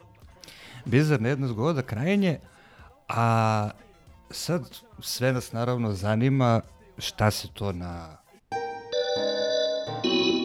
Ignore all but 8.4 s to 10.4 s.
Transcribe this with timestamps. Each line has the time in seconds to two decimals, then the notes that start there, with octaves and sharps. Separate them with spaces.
8.52 A#4 G5
8.93 B4 D5
9.16 G#3 C#4 D#4
9.87 A#2 D3 D#3
10.04 F#3 B3 C4 E4 F#4